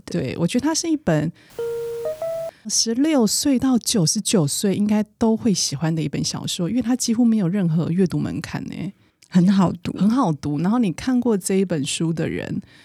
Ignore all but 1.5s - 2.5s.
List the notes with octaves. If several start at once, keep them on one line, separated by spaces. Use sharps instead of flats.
A#4
D#5
E5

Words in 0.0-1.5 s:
对，我觉得它是一本